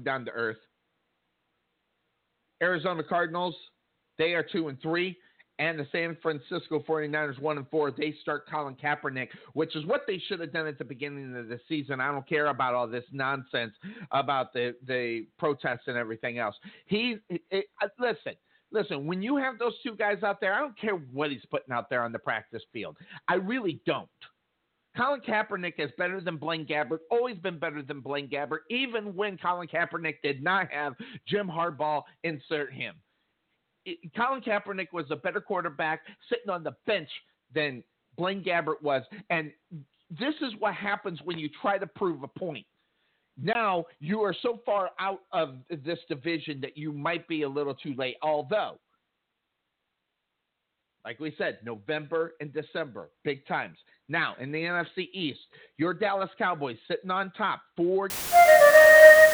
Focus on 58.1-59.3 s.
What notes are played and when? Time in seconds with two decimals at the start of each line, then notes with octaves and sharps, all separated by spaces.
58.33 F5
58.47 D#5
58.59 D5
58.73 D#5